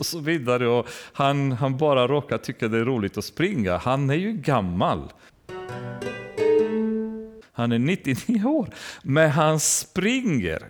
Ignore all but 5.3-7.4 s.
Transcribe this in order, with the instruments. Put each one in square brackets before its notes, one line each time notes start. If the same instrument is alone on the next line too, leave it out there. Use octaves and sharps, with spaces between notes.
[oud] F#3
B2 G3
G4 B4
D#4 G#4 A4
A3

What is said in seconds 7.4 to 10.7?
Han är 99 år. Men han springer